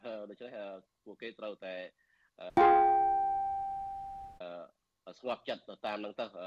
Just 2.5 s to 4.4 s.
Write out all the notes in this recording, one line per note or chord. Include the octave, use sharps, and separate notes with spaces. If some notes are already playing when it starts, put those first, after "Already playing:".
F4 G#4 G5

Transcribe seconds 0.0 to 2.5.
ដូច្នេះពួកគេត្រូវតែ